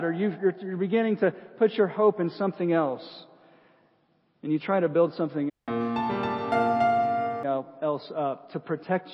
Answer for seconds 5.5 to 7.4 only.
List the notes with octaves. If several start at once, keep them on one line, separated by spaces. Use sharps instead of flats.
A#2
A5
G3
A5
A#2 F5
F5